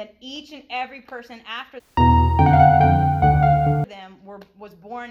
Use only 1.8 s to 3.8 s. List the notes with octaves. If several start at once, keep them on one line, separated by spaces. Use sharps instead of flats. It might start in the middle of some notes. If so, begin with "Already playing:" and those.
E2 B2 A#5
F2 D3 G5
F#5
F5
F#5
F2 D3 G5
D2 D3 F#5
F5
D3